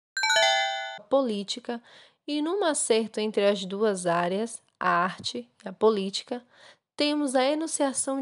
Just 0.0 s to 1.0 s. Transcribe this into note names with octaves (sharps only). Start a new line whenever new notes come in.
G6
A5
F#6
E5
G5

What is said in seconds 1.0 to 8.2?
política e, num acerto entre as duas áreas, a arte e a política, temos a enunciação